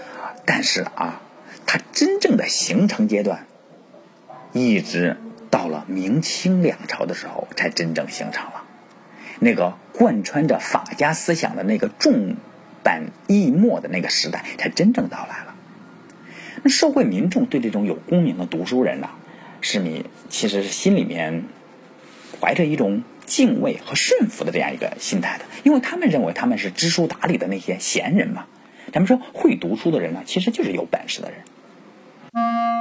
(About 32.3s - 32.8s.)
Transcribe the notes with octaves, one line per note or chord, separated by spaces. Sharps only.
A#3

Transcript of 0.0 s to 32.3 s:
但是啊。它真正的形成阶段，一直到了明清两朝的时候才真正形成了。那个贯穿着法家思想的那个重版易墨的那个时代才真正到来了。那社会民众对这种有功名的读书人呢，是你其实是心里面怀着一种敬畏和顺服的这样一个心态的，因为他们认为他们是知书达理的那些贤人嘛。咱们说会读书的人呢，其实就是有本事的人，